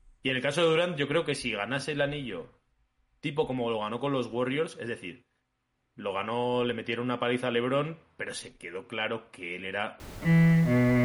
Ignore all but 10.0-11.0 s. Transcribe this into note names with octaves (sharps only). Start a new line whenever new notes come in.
E3
B2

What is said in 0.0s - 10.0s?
Y en el caso de Durant, yo creo que si ganase el anillo, tipo como lo ganó con los Warriors, es decir, lo ganó, le metieron una paliza a LeBron, pero se quedó claro que él era